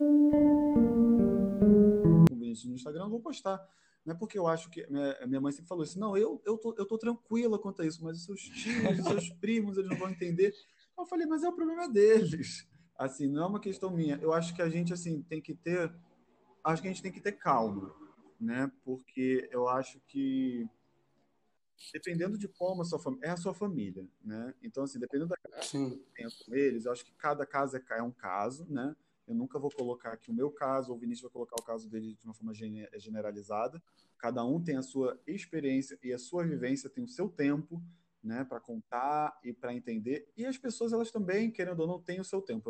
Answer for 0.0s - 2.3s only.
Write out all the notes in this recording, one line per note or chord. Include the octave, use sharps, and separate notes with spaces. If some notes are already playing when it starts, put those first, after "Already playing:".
Already playing: D4
D4
A#3
G3
G#3
E3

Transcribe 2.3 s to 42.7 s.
com o Vinícius no Instagram, eu vou postar. Não é porque eu acho que minha, minha mãe sempre falou isso, não, eu eu tô, eu tô tranquila quanto a isso, mas os seus tios, os seus primos, eles não vão entender. Eu falei, mas é o problema deles. Assim, não é uma questão minha. Eu acho que a gente assim tem que ter acho que a gente tem que ter calma né? Porque eu acho que dependendo de como a sua família é a sua família, né? Então assim, dependendo da casa que tem com eles, eu acho que cada caso é, é um caso, né? Eu nunca vou colocar aqui o meu caso, ou o Vinícius vai colocar o caso dele de uma forma generalizada. Cada um tem a sua experiência e a sua vivência tem o seu tempo, né, para contar e para entender. E as pessoas, elas também, querendo ou não, têm o seu tempo.